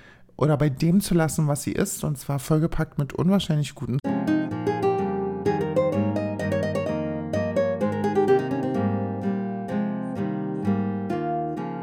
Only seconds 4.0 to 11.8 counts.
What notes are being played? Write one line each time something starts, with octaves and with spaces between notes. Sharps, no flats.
C3 F3 G#3 C#4
D#4
A#2 F3 A#3
G#4
G4
F2 C#3 G3 A#3
F2 D#3 G3 G#4
A#4
C5
G#2 G3 A#3 C#5
D#5
G2 D#3 A#3 D#5
C#5
D#5
C#5
F2 D#3 A#3 D#5
G2 F3 A#3 D#5
C#5
G#2 D#3 G#3 C5
A#4
G#4
G4
C3 D#3 A#3 G4
D#4
C#4
C4
G#2 G3 A#3
A#2 G3 A#3
C3 F3 G#3 C4
C3 D#3 G3 A#3
G#2 G3 A#3
D#2 D#3 A#3 F4
C#3 F3 A#3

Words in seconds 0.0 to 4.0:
oder bei dem zu lassen, was sie ist, und zwar vollgepackt mit unwahrscheinlich guten